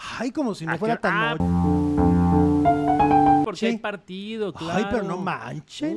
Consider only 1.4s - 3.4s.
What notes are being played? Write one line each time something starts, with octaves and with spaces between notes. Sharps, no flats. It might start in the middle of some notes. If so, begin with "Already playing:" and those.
Already playing: F2
D3
F2
D3
D3 F5
F#5
D3 G#5
G5
G5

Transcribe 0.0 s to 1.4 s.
Ay, como si no ¿A fuera tan ah, noche.